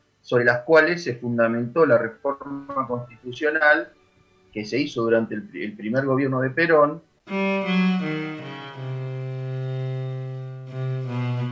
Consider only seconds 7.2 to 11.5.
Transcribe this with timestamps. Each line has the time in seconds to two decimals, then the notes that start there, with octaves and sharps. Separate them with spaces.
7.28 G3
7.65 F#3
8.03 D#3
8.42 C#3
8.79 C3
10.68 C3
11.07 B2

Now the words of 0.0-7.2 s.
sobre las cuales se fundamentó la reforma constitucional que se hizo durante el, primer gobierno de Perón,